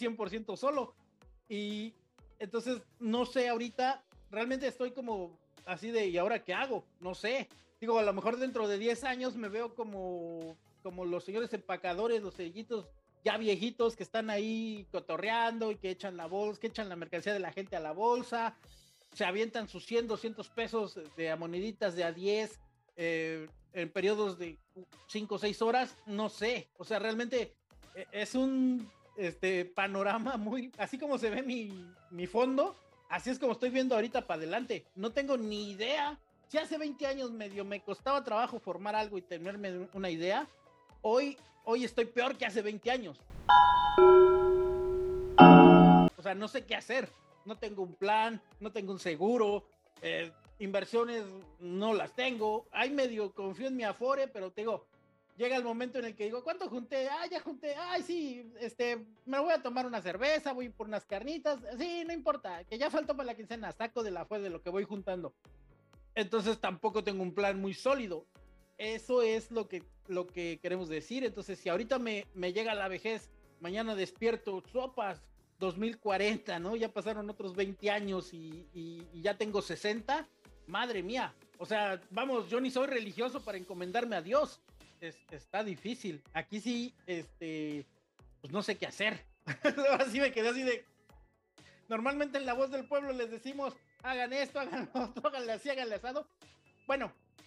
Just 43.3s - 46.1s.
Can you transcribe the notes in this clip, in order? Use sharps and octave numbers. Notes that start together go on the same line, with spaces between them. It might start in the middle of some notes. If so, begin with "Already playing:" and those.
G#5 B5
F#4
F3 C4 F4 F#5 G#5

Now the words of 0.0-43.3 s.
100% solo, y, entonces, no sé, ahorita realmente estoy como así de, ¿y ahora qué hago? No sé. Digo, a lo mejor dentro de 10 años me veo como, como los señores empacadores, los sellitos ya viejitos que están ahí cotorreando y que echan la bolsa, que echan la mercancía de la gente a la bolsa, se avientan sus 100, 200 pesos de moneditas de a 10 eh, en periodos de 5 o 6 horas, no sé. O sea, realmente eh, es un este panorama muy, así como se ve mi, mi fondo, así es como estoy viendo ahorita para adelante. No tengo ni idea. Si hace 20 años medio me costaba trabajo formar algo y tenerme una idea, hoy, hoy estoy peor que hace 20 años.